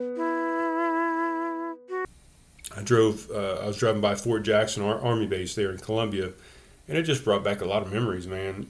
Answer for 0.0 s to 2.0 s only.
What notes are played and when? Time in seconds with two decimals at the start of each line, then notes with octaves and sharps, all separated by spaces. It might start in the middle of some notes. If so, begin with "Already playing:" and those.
Already playing: B3
0.16 E4
1.89 F#4